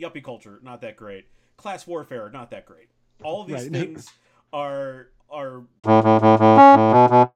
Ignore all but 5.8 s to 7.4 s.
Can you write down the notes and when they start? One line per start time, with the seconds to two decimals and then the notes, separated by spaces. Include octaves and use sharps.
5.86 A2
6.04 A2
6.21 A2
6.39 A2
6.57 C#4
6.74 A2
6.91 B2
7.10 B2